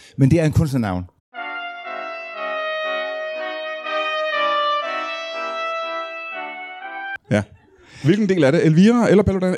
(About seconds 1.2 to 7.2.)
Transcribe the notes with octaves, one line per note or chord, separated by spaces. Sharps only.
B3 D4 F#4 F5
G#3 C4 D#4 F#4 E5
G#3 C#4 F#4 D#5
G#3 C#4 F#4
B3 D#4 F#4
B3 D#4 G4 D#5
G#3 C#4 E4 D5
C4 D#4 F#4 E5
A#3 C#4 E4 G4
B3 E4 G4
A3 D4 F#4 F#5
C4 E4 G4 G5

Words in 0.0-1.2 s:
men det er en kunstnernavn.